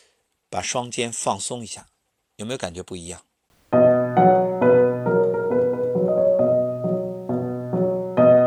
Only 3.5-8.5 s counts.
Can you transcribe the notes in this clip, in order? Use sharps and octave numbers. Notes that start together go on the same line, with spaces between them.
B2 D#5
F#3 F#5
B2 B4
F#3 A#4
A#4
B2 B4
B4
F#3 B4
D#5
C#5
B2 D#5
F#3
B2
F#3
B2 D#5